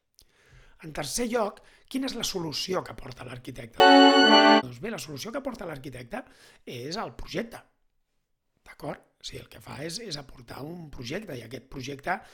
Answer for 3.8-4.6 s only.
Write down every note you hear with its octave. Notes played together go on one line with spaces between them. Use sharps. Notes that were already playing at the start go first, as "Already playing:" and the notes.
Already playing: C#4 F#4 A4 F#6
A3 D4 G4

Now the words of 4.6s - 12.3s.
Doncs bé, la solució que porta l'arquitecte és el projecte. D'acord? O sigui, el que fa és, és aportar un projecte i aquest projecte